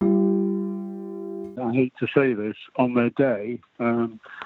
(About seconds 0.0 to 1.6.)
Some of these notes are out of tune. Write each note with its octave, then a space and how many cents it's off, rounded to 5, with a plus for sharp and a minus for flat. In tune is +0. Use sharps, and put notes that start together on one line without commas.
G3 +0 F4 -45